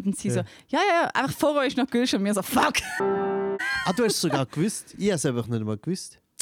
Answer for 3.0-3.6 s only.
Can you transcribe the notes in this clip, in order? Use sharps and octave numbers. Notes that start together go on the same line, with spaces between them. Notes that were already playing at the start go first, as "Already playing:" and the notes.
Already playing: C3 G3 A5 E6
G3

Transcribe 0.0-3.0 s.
Und sie so, Ja. ja, ja, ja, einfach vor euch noch Gülsch und wir so, fuck.